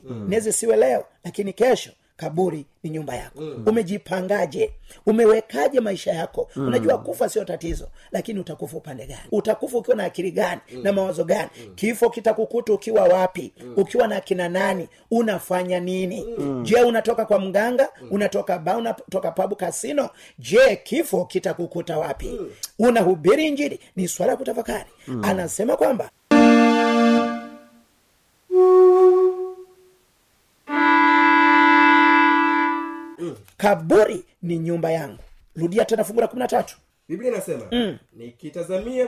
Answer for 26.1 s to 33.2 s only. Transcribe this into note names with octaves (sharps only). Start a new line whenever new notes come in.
A#3 D4
F#4
D4 E4